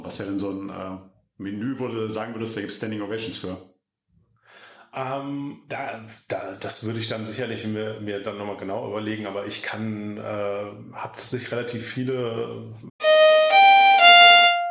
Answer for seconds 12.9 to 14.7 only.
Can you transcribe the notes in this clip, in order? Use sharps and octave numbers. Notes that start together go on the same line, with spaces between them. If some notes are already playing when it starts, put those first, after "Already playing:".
D#5
G5
F5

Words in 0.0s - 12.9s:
Was wäre denn so ein äh, Menü, wo du sagen würdest, da gibt Standing Ovations für? Ähm, da, da, das würde ich dann sicherlich mir, mir dann nochmal genau überlegen, aber ich kann, äh, habe tatsächlich relativ viele,